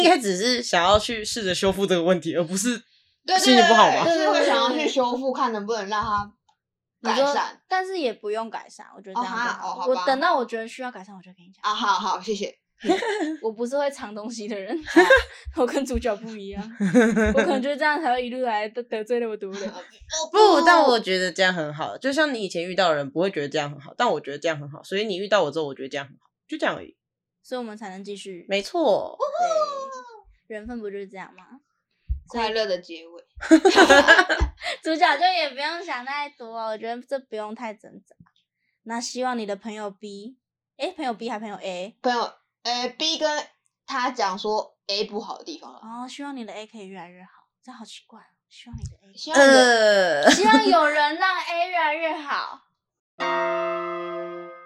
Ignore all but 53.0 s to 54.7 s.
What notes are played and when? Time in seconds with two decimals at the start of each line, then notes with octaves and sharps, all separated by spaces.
53.20 F3 E5 F5 A#5 C#6 D#6 G6 C7